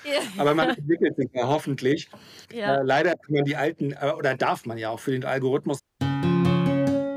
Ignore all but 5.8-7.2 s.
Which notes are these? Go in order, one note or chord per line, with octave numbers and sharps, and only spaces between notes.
C#3
F3
C#3
C#4
C#4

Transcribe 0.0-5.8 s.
Ja. Aber man entwickelt sich ja hoffentlich. Ja. Äh, leider kann man die alten, äh, oder darf man ja auch für den Algorithmus,